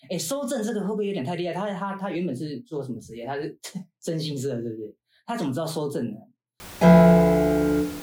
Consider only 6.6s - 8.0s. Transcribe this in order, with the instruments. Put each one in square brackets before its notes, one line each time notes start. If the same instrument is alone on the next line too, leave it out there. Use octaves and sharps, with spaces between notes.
[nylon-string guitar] D2 D3 F3 B4 E5 G#5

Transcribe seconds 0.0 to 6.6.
哎，收证这个会不会有点太厉害？他他他原本是做什么职业？他是征信社，对不对？他怎么知道收证呢